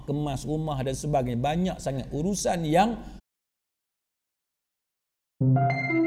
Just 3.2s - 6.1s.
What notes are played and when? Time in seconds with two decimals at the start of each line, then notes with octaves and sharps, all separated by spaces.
5.40 C3
5.56 F5
5.70 C7
5.90 E4